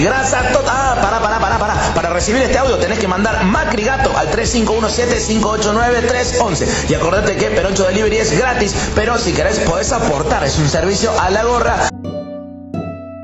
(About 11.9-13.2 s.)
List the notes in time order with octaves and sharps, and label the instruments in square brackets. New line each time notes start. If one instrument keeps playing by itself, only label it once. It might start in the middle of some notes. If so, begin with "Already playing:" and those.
Already playing: [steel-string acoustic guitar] F#2 B3
D5
E5